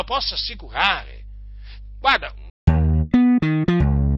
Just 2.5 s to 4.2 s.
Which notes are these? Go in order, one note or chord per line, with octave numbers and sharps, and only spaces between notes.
D#2
B3
D#3
F3
C#2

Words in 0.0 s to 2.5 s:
posso assicurare. Guarda,